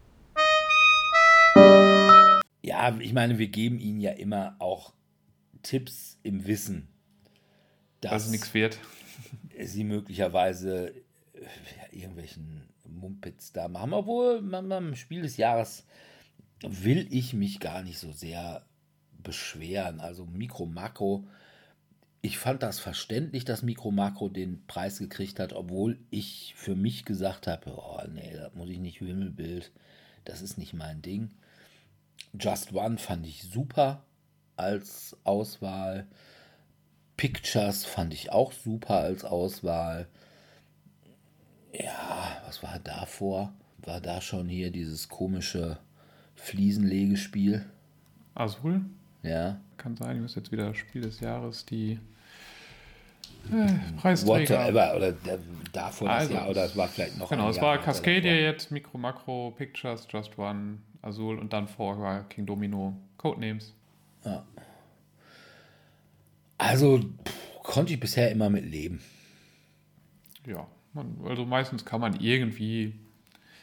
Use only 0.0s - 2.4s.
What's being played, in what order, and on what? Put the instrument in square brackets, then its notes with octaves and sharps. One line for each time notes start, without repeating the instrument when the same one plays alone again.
[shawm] D#5
D#6
E5
[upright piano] G3 [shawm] D#5
[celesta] E6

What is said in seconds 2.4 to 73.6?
Ja, ich meine, wir geben ihnen ja immer auch Tipps im Wissen, dass das ist nichts wert. sie möglicherweise ja, irgendwelchen Mumpitz da machen. Obwohl, beim Spiel des Jahres will ich mich gar nicht so sehr beschweren. Also Mikro, Makro ich fand das verständlich, dass Mikro Makro den Preis gekriegt hat, obwohl ich für mich gesagt habe, oh nee, das muss ich nicht Wimmelbild, das ist nicht mein Ding. Just One fand ich super als Auswahl. Pictures fand ich auch super als Auswahl. Ja, was war davor? War da schon hier dieses komische Fliesenlegespiel? Azul? Ja. Kann sein, ich muss jetzt wieder Spiel des Jahres die Preisträger. Whatever, oder der, davor also, das Jahr, oder es war vielleicht noch Genau, es war Cascadia jetzt, Micro, Macro, Pictures, Just One, Azul und dann vor war King Domino, Codenames. Ja. Also pff, konnte ich bisher immer mit leben. Ja, man, also meistens kann man irgendwie